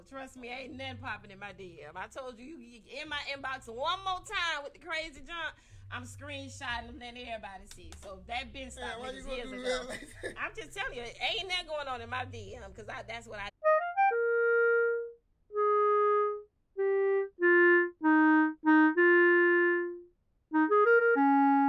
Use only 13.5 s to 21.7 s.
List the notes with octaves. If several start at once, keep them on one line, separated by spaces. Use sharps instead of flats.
D#5
F5
G5
A#4
G#4
G4
F4
D#4
D#4
F4
D#4
G#4
A#4
A#4
C#4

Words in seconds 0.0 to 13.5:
Trust me, ain't nothing popping in my DM. I told you, you get in my inbox one more time with the crazy junk. I'm screenshotting and letting everybody see. So that been Yeah, stopped why you niggas gonna years ago. like? I'm just telling you, ain't that going on in my DM because that's what I